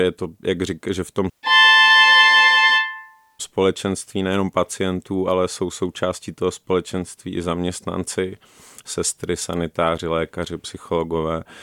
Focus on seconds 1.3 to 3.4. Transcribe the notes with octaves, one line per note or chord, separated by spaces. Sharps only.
A5 C6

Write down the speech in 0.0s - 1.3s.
je to, jak říká, že v tom